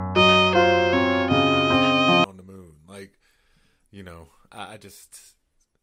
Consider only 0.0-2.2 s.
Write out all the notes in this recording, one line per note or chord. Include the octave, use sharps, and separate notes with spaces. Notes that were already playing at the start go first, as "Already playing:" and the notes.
Already playing: F#2
F#3 D#5
F4 C5
C4 C#5
C#3 D#5
C4
F3